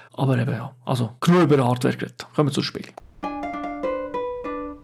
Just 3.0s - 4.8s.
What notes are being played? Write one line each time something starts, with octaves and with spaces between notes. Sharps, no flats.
D4 G#5
F5
D4
F5
B4 C5
B4
D4 B4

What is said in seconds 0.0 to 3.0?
Aber eben ja, also genug über Hardware geredet. Kommen wir zum Spiel.